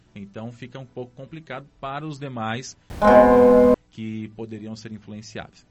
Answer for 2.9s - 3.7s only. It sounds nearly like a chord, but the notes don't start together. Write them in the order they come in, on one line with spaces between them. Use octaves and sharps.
G#3 C4 B2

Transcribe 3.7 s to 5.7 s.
que poderiam ser influenciáveis.